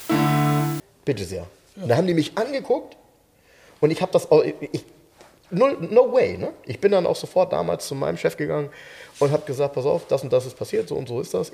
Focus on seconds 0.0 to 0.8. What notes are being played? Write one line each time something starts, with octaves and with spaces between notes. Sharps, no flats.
D3 A3 E4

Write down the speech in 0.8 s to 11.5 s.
bitte sehr. Und da haben die mich angeguckt und ich habe das ich, no, no way, ne? Ich bin dann auch sofort damals zu meinem Chef gegangen und habe gesagt, pass auf, das und das ist passiert, so und so ist das.